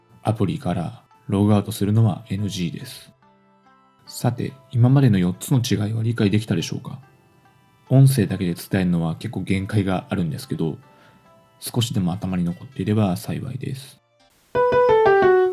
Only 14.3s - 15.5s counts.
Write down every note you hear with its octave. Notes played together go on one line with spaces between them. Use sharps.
B4
B4
A4
G4
F#4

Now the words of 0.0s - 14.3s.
アプリからログアウトするのは NG です。さて、今までの4つの違いは理解できたでしょうか？音声だけで伝えるのは結構限界があるんですけど、少しでも頭に残っていれば幸いです。